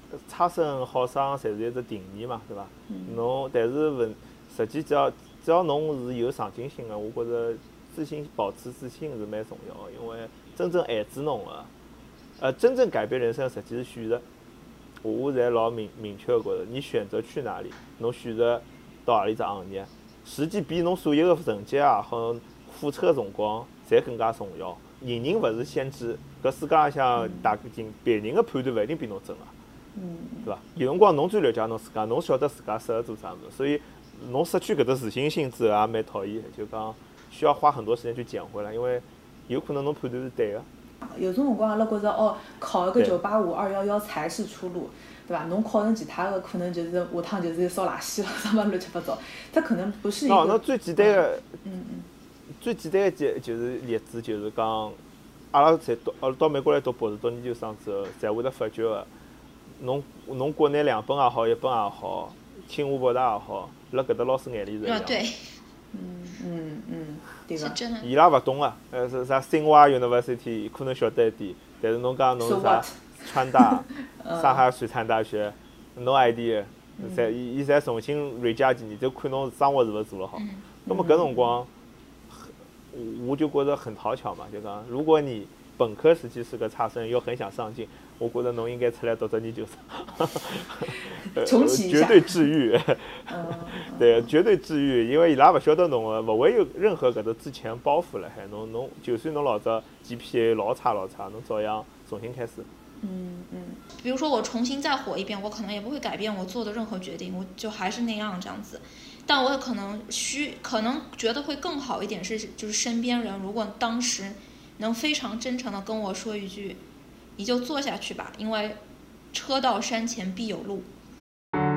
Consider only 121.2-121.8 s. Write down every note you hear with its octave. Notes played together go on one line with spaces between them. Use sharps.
D3 F#3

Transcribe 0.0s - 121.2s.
差生好生侪是一只定义嘛，对伐？侬但是问，实际只要只要侬是有上进心个，我觉着自信保持自信是蛮重要个，因为真正限制侬个。呃，真正改变人生实际是选择，我我在老明明确个觉着，你选择去哪里，侬选择到何里只行业，实际比侬所有个成绩也好，付出个辰光，侪更加重要。人人勿是先知，搿世界浪向大经别人个判断勿一定比侬准个，嗯，对伐？有辰光侬最了解侬自家，侬晓得自家适合做啥物事，所以侬失去搿只自信心之后也蛮讨厌，就讲需要花很多时间去捡回来，因为有可能侬判断是对个。有种辰光，阿拉觉着哦，考一个九八五、二幺幺才是出路，对伐？侬考成其他的，可能就是下趟就是烧垃圾了，啥么乱七八糟。它可能不是一个。哦，那最简单的，嗯嗯。最简单个就就是例子，就是讲，阿拉侪读，呃，到美国来读博士、读研究生之后，才会得发觉个，侬侬国内两本也好，一本也好，清华、北大也好，辣搿搭老师眼里是一样。对。嗯嗯嗯。是真的。伊拉勿懂啊，呃是啥新华 University 可能晓得一点，但是侬讲侬是啥 川大、上海 水产大学，no idea，侪伊伊侪重新 r e j 几年，就看侬生活是勿是做了好。那么搿辰光，我就觉着很讨巧嘛，就讲如果你本科时期是个差生，又很想上进。我觉得侬应该出来读读研究生，重启绝对治愈。对，绝对治愈，因为伊拉勿晓得侬个，勿会有任何搿个之前包袱了还，侬侬就算侬老早 GPA 老差老差，侬照样重新开始。嗯嗯。比如说我重新再火一遍，我可能也不会改变我做的任何决定，我就还是那样这样子。但我可能需可能觉得会更好一点是，就是身边人如果当时能非常真诚的跟我说一句。你就坐下去吧，因为车到山前必有路，